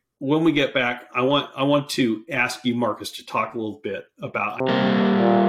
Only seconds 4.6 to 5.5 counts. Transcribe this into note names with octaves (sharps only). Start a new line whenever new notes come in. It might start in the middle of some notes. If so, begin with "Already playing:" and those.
Already playing: C3
G3 A#3
A#2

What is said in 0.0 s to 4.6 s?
When we get back, I want I want to ask you, Marcus, to talk a little bit about.